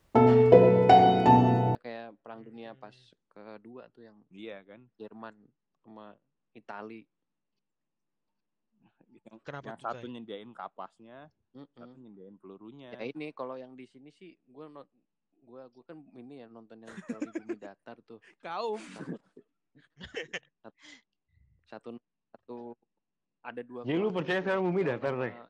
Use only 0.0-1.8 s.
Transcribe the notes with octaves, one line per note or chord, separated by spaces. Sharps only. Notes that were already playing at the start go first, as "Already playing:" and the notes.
B2 A4
F#3 B4
F#3 F#5
B2 A5